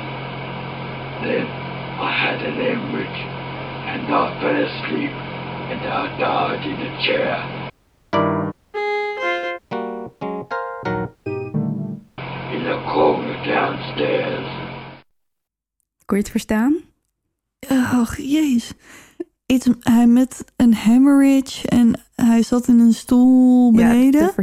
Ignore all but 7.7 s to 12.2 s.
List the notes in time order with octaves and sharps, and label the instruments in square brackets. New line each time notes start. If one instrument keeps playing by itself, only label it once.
[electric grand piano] G2 D#3 [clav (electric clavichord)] E4 A#4 D5
[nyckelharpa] G#4
F4 C5
[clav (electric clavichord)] G3 A#3 F#4
F#3 G#3 C#4
A#4 C5 F5 G#5
A#1 D#2 D#3 F#3 A#4 F#5
[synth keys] G#2 B2 D#4 G4 D#7
A#2 D3 D#3 G3 A3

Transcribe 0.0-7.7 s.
Then I had an hemorrhage and I fell asleep and I died in a chair